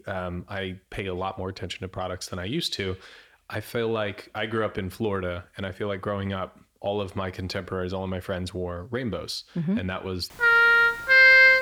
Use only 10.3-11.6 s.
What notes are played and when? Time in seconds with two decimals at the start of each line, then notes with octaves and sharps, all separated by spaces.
10.41 A#4
11.09 C5